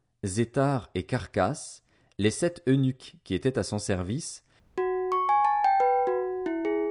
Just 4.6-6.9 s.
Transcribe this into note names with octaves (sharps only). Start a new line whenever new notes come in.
F#4
C#6
G#5
A5
G5
B4
F#4
E4
G#4